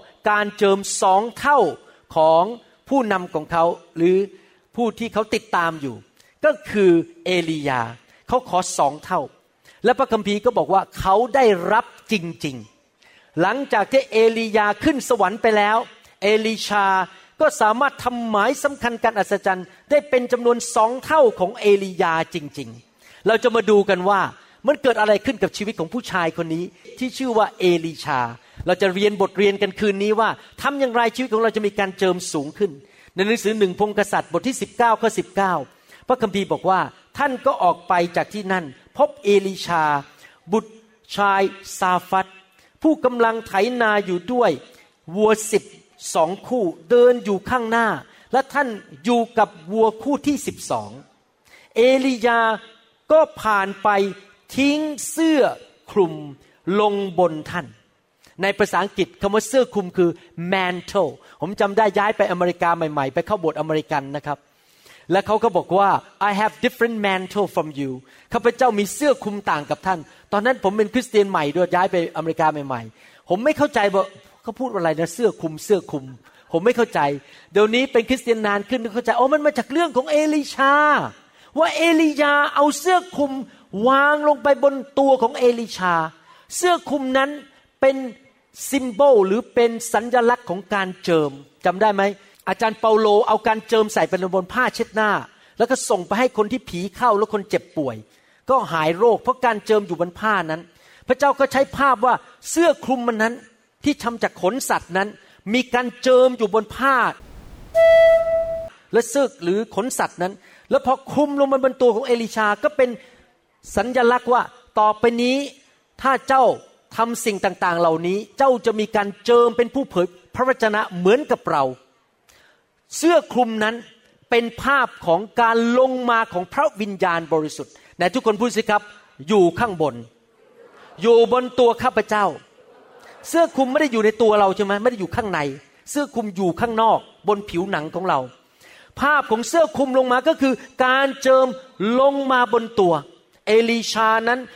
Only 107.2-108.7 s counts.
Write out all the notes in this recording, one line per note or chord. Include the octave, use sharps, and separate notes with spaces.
E5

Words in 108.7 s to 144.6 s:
และเสื้อหรือขนสัตว์นั้นแล้วพอคลุมลงมาบนตัวของเอลิชาก็เป็นสัญญลักษณ์ว่าต่อไปนี้ถ้าเจ้าทำสิ่งต่างๆ เหล่านี้เจ้าจะมีการเจิมเป็นผู้เผยพระวจนะเหมือนกับเราเสื้อคลุมนั้นเป็นภาพของการลงมาของพระวิญญาณบริสุทธิ์ไหนทุกคนพูดสิครับอยู่ข้างบนอยู่บนตัวข้าพเจ้าเสื้อคลุมไม่ได้อยู่ในตัวเราใช่ไหมไม่ได้อยู่ข้างในเสื้อคลุมอยู่ข้างนอกบนผิวหนังของเราภาพของเสื้อคลุมลงมาก็คือการเจิมลงมาบนตัวเอลีชานั้น